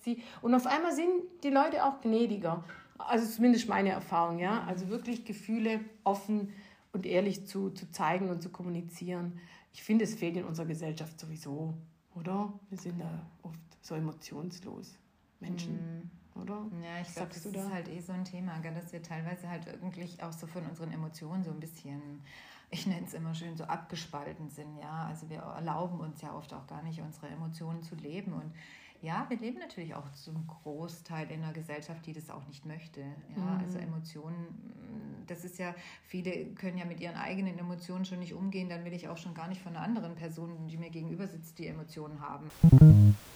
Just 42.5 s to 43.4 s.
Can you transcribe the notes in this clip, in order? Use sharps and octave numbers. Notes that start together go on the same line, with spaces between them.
E3
C3
D#3
G#2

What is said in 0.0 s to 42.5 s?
sie. Und auf einmal sind die Leute auch gnädiger. Also zumindest meine Erfahrung, ja. Also wirklich Gefühle offen und ehrlich zu, zu zeigen und zu kommunizieren. Ich finde, es fehlt in unserer Gesellschaft sowieso. Oder? Wir sind da oft so emotionslos. Menschen. Mm. Oder? Ja, ich glaube, das ist halt eh so ein Thema, gell, dass wir teilweise halt wirklich auch so von unseren Emotionen so ein bisschen, ich nenne es immer schön, so abgespalten sind. Ja, also wir erlauben uns ja oft auch gar nicht, unsere Emotionen zu leben. Und ja, wir leben natürlich auch zum Großteil in einer Gesellschaft, die das auch nicht möchte. Ja, mhm. also Emotionen, das ist ja, viele können ja mit ihren eigenen Emotionen schon nicht umgehen, dann will ich auch schon gar nicht von einer anderen Person, die mir gegenüber sitzt, die Emotionen haben.